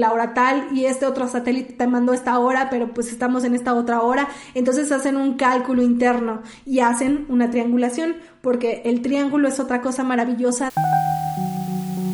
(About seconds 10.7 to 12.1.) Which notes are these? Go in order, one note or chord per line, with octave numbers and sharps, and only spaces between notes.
D#3 G5
F#5
G5
D#2
F#3
F#3
F#3